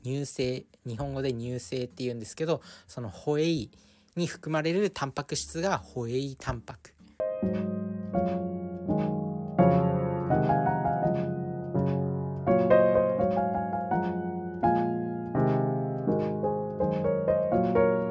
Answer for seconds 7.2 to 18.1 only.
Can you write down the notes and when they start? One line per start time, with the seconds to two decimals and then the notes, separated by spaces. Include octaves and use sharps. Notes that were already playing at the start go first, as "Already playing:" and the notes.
Already playing: C5 D#5
7.43 G#2 F#3
8.13 F#2 F3 G#3 C#5 F5
8.86 F#2 D#3 G#3
9.59 F2 C#3 F#3 C#5 F5
10.30 C3 D#3 G#3 D#5 F#5
10.49 F5 G#5
10.66 F#5 A#5
10.85 F5 G#5
11.02 F#2 C#3 F3 G#3 D#5 F#5
11.74 F#2 C#3 F#3
12.47 A#2 F#3 C#5 F5
12.70 C5 D#5
12.95 C5 D#5
13.18 G#2 F#3 C#5 F5
13.36 F5 G#5
13.54 F5 G#5
13.73 F5 G#5
13.91 F#2 F3 G#3 F#5 A#5
14.63 A#2 F3 G#3 F5 G#5
15.35 C3 D#3 G#3
16.07 G#2 D#3 G#3 F#4 A#4
16.43 G#4 C5
16.80 F#2 D#3 G#3 G#4 C5
17.04 A#4 C#5
17.28 C5 D#5
17.51 A#2 F#3 C#5 F5
17.75 A#4 C#5